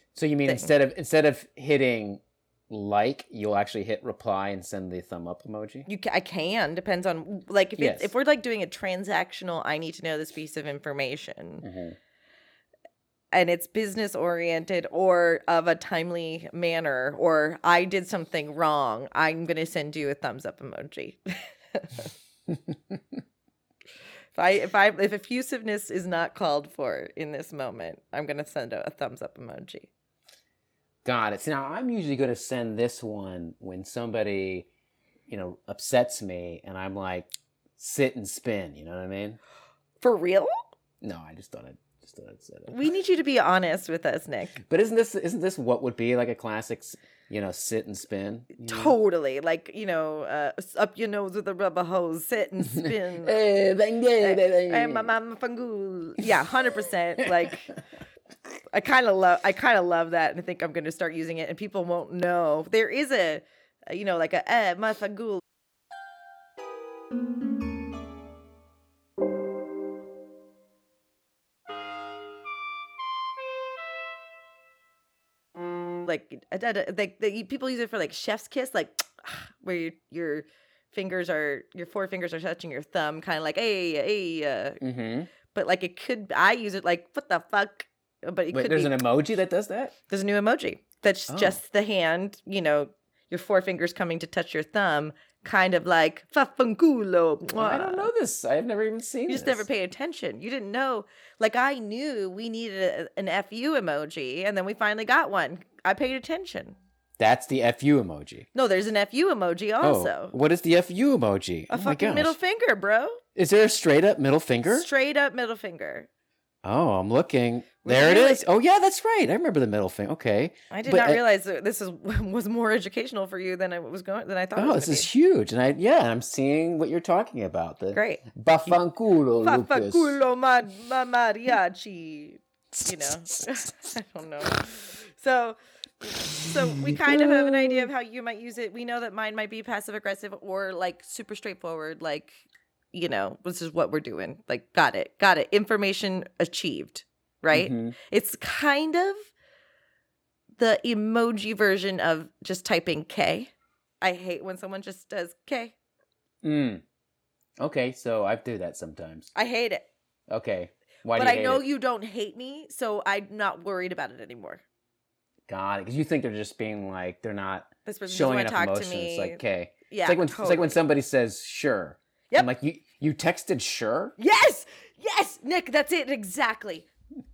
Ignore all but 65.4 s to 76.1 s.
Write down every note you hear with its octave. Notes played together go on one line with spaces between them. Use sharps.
F5 G5 G6
E4 G4 A#4 B4 G#5 D#6
A#3 B3 C5
A3 A#3 C#4
D#2 A#4 A5 C#6 C#7 D#7
G#4 D5 E5 D6
G3 D#4 C5
G#2 G#4 F5
D6
C6
C5
E5
F3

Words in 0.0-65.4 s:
So you mean thing. instead of instead of hitting like, you'll actually hit reply and send the thumb up emoji? you ca- I can depends on like if Yes. it's, if we're like doing a transactional, I need to know this piece of information. Mhm. and it's business oriented or of a timely manner or I did something wrong, I'm going to send you a thumbs up emoji. if I if I if effusiveness is not called for in this moment, I'm going to send a, a thumbs up emoji. Got it. So now I'm usually going to send this one when somebody, you know, upsets me, and I'm like, sit and spin. You know what I mean? For real? No, I just thought I'd just thought I'd say it. We need you to be honest with us, Nick. But isn't this isn't this what would be like a classic, you know, sit and spin? you know? Totally. Like, you know, uh, up your nose with a rubber hose, sit and spin. Eh, bang, bang, bang, bang. Hey, my mama fangul. Yeah, hundred percent. Like, I kind of love. I kind of love that, and I think I'm going to start using it, and people won't know there is a, you know, like a eh, my fangul.